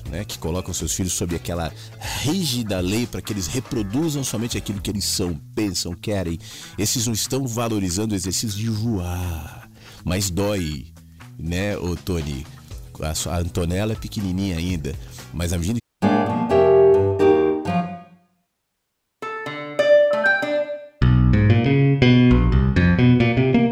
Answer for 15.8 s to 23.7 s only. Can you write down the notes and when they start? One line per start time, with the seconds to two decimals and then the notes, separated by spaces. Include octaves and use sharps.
16.02 A2 G#3 A#3 D4
16.26 B2 F3
16.49 F2 C3 C#4 G4 A#4 E5
16.94 G2
17.19 D#2 A#3 D#4 F#4 G4 A#4
17.65 D3 F3 F#3
19.22 A4
19.46 D3
19.79 D5
20.13 A3
20.26 G5
20.42 D4
21.02 B1
21.33 G#2
21.50 A#2
21.66 C#3
22.02 B2
22.31 A#1
22.52 C2
22.76 F2
22.99 B2
23.20 A#2
23.37 C3
23.54 A#3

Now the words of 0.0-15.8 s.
né, que colocam seus filhos sob aquela rígida lei para que eles reproduzam somente aquilo que eles são, pensam, querem. Esses não estão valorizando o exercício de voar, mas dói, né, ô Tony? a, a Antonella é pequenininha ainda, mas à medida